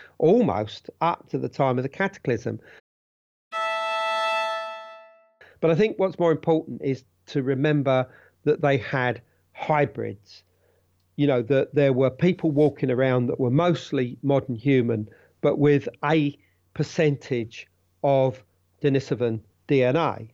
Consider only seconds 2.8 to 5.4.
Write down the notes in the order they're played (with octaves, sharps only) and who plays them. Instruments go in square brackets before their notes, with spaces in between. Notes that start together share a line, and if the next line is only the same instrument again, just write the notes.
[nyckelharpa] E5 A5